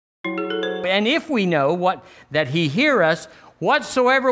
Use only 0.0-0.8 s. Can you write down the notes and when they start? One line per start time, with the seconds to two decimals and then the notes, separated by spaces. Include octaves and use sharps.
0.25 F#3 E4
0.38 G#4
0.50 A4
0.63 C5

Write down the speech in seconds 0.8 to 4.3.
and if we know what that he hear us, whatsoever